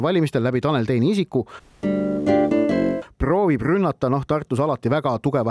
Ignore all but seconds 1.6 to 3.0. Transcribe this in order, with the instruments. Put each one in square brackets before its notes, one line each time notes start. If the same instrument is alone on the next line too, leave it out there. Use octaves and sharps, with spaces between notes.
[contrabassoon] D2 [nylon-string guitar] G3
[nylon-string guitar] D4 F4 G4
[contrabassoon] A2 [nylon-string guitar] D4
[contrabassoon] F#1 [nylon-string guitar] E4 C5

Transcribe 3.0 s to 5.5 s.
proovib rünnata, noh, Tartus alati väga tugeva